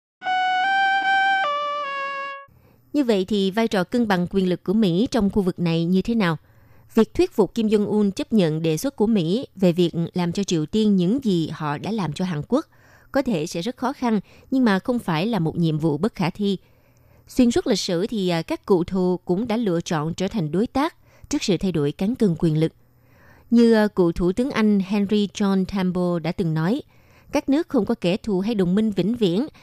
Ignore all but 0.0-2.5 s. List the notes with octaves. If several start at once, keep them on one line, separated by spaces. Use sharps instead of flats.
F#5
G5
G5
D5
C#5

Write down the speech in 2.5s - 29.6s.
Như vậy thì vai trò cân bằng quyền lực của Mỹ trong khu vực này như thế nào? Việc thuyết phục Kim Jong-un chấp nhận đề xuất của Mỹ về việc làm cho Triều Tiên những gì họ đã làm cho Hàn Quốc có thể sẽ rất khó khăn, nhưng mà không phải là một nhiệm vụ bất khả thi. Xuyên suốt lịch sử thì à, các cựu thù cũng đã lựa chọn trở thành đối tác trước sự thay đổi cán cân quyền lực. Như à, cựu Thủ tướng Anh Henry John Campbell đã từng nói, các nước không có kẻ thù hay đồng minh vĩnh viễn,